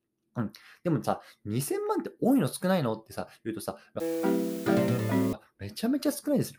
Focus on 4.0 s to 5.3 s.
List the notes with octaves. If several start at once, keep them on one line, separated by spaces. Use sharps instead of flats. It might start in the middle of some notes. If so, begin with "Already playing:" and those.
Already playing: E3
F#3 A3 C4 E4 G4
D3 F#3 A3 C4 E4 G4
C3
B2
A2
G3 C4 F#4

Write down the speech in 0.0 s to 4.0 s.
うん。でもさ、2000万って多いの少ないのってさ、言うとさ、